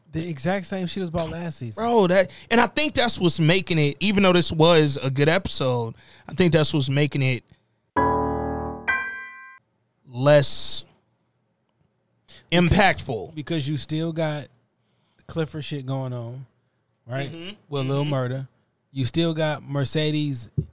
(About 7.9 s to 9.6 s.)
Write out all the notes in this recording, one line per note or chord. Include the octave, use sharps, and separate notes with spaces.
D#1 C#4 B5 G#6
C6 G6 B6 D7